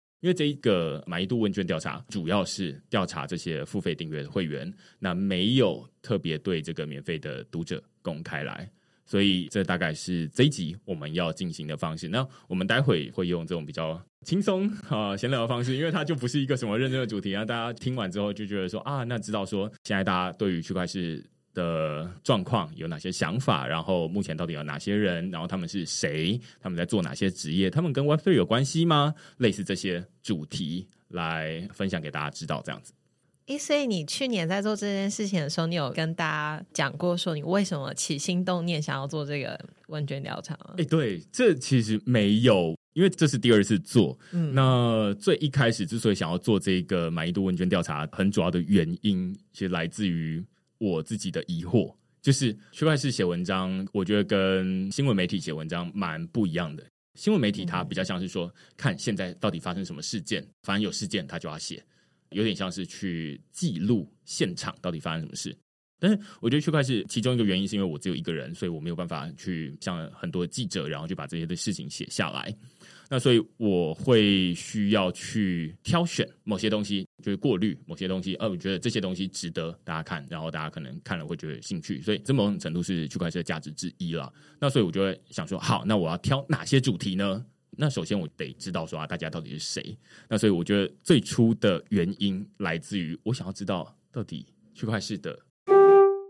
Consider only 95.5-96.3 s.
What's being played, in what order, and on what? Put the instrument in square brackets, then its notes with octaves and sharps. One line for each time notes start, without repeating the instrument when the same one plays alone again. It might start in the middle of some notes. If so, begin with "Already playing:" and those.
[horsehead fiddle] G4